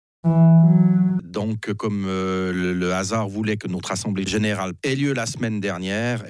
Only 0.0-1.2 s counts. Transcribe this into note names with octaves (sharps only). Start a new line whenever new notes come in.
E3
F#3